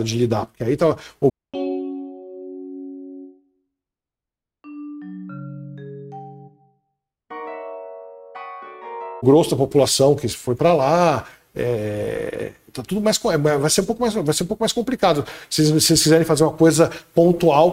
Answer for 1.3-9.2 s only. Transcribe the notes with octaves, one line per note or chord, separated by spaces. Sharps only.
C#4 F#4
D4
F#3
C#3
G#4
G5
D#4 A#4 C5 F#5 C#6 D6
C#5 E5
F#5 G5 A5 B5 C#6 D#6
F#4 A4 D5
A#4 C5 D5 G#5 A#5
E5